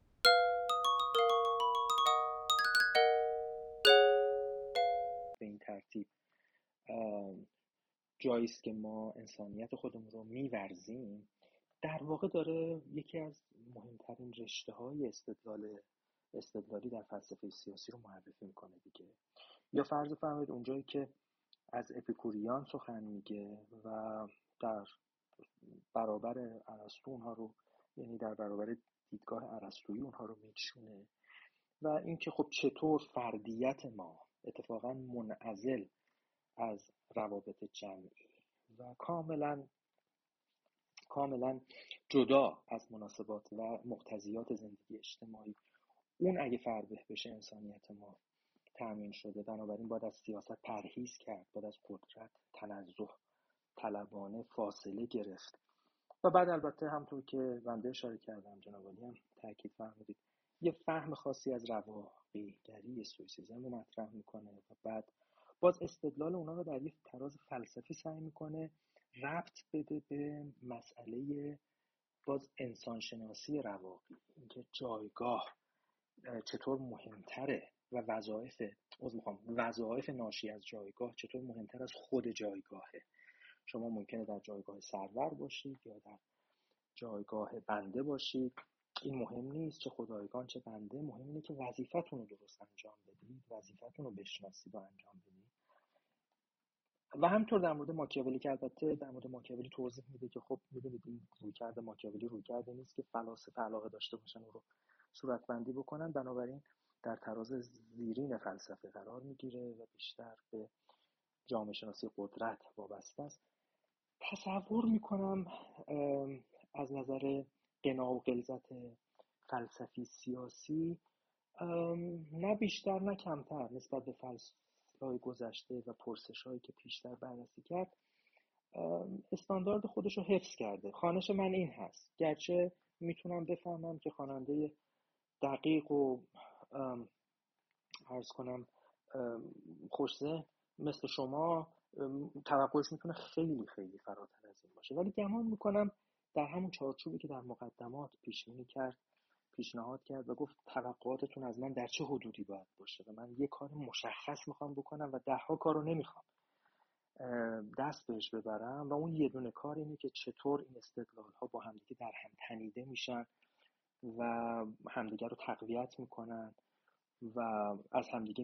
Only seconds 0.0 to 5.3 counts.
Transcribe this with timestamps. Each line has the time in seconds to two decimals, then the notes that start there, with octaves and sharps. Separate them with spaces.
0.25 B4 F5 F6
0.70 D#6
0.85 C#6
1.00 D#6
1.15 A#4 F5 D#6
1.30 C#6
1.45 C#6
1.60 B5
1.75 C#6
1.90 D#6
1.98 C#6
2.05 A#4 D#5 F#5 D#6
2.50 D#6
2.59 G#6
2.65 F#6
2.75 F#6
2.80 G#6
2.95 A#4 D#5 F#5
3.85 G#4 C#5 F#5 F#6
4.75 B4 F5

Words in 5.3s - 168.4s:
به این ترتیب جایی که ما انسانیت خودمون رو میورزیم. در واقع داره یکی از مهمترین رشته های استدلال استدلالی در فلسفه سیاسی رو معرفی می‌کنه دیگه. یا فرض فرمایید اونجایی که از اپیکوریان سخن میگه و در برابر ارسطو اونها رو یعنی در برابر دیدگاه ارسطویی اونها رو میچونه و اینکه خب چطور فردیت ما اتفاقا منعزل از روابط جمعی و کاملا کاملا جدا از مناسبات و مقتضیات زندگی اجتماعی. اون اگه فرده بشه انسانیت ما تأمین شده. بنابراین باید از سیاست پرهیز کرد باید از قدرت تنزه طلبانه فاصله گرفت. بعد البته همطور که بنده اشاره کردم جناب هم تاکید فرمودید یه فهم خاصی از رواقیگری سویسیزم رو مطرح می‌کنه و بعد باز استدلال اونا رو در یک تراز فلسفی سعی می‌کنه ربط بده به مسئله باز انسانشناسی رواقی. اینکه جایگاه چطور مهمتره و وظایف وظایف ناشی از جایگاه چطور مهمتر از خود جایگاهه. شما ممکنه در جایگاه سرور باشید یا در جایگاه بنده باشید. این مهم نیست چه خدایگان چه بنده مهم اینه که وظیفتون رو درست انجام بدید وظیفتون رو بشناسید و انجام بدید. و همطور در مورد ماکیاولی که البته در مورد ماکیاولی توضیح میده که خب می‌دونید این رویکرد ماکیاولی رویکرد نیست که فلاسفه علاقه داشته باشن و رو صورتبندی بکنن. بنابراین در تراز زیرین فلسفه قرار می‌گیره و بیشتر به جامعه شناسی قدرت وابسته است. تصور می‌کنم از نظر قنا و غلظت فلسفی سیاسی نه بیشتر نه کمتر نسبت به فلسفه گذشته و پرسش هایی که پیشتر بررسی کرد. استاندارد خودش رو حفظ کرده. خانش من این هست. گرچه می‌تونم بفهمم که خواننده دقیق و ارز کنم خوشزه مثل شما توقعش می‌تونه خیلی خیلی فراتر از این باشه. ولی گمان می‌کنم در همون چارچوبی که در مقدمات پیش کرد پیشنهاد کرد و گفت توقعاتتون از من در چه حدودی باید باشه و من یه کار مشخص می‌خوام بکنم و دهها کار رو نمی‌خوام دست بهش ببرم و اون یه دونه کار اینه که چطور این استدلال ها با همدیگه در هم تنیده میشن و همدیگه رو تقویت می‌کنن و از همدیگه